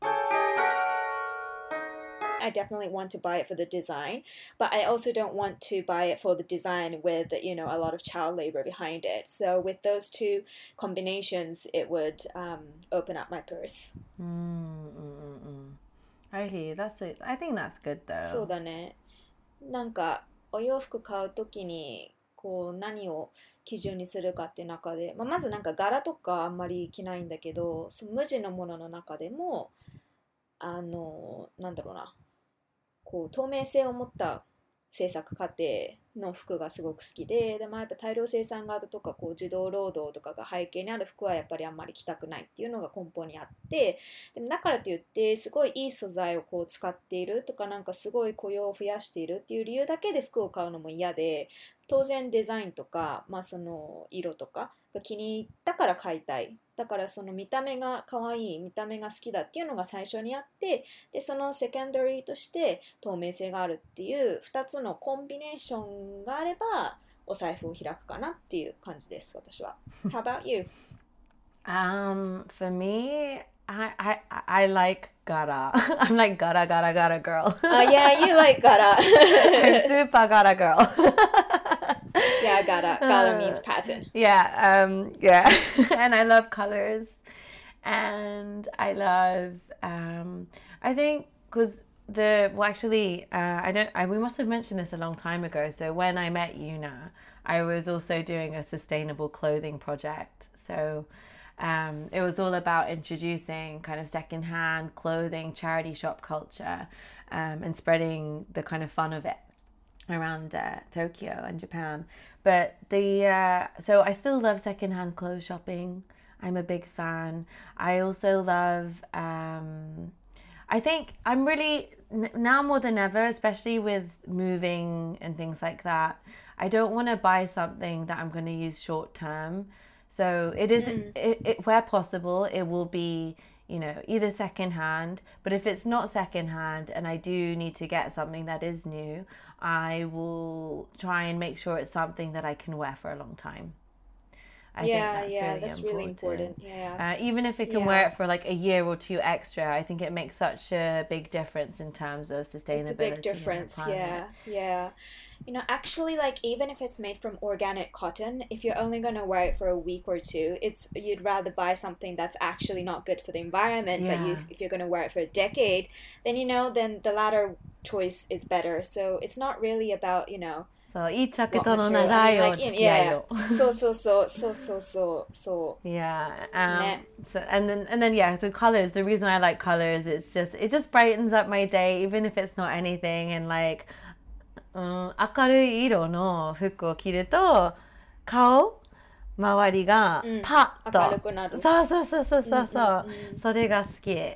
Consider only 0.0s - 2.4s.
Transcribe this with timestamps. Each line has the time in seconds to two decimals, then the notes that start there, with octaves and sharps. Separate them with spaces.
0.02 G#4 A4 C#5 G5
0.31 G4 G#4 D#5
0.56 A4 A#4 F#5 C#6
1.71 D#4
2.21 G#4 E5